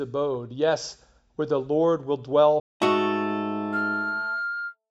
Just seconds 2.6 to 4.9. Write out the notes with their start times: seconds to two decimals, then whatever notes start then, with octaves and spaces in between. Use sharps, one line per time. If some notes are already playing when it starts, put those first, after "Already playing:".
2.82 G#2 A3 F#4 D#5
3.73 F6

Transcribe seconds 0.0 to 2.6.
abode? Yes, where the Lord will dwell